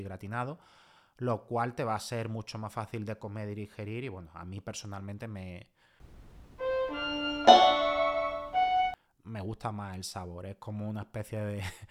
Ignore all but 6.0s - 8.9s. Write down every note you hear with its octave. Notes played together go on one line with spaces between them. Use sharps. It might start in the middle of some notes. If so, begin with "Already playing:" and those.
C5
D4 F6
D4 E5 F#5 C#6
F#5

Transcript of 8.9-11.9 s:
me gusta más el sabor. Es como una especie de,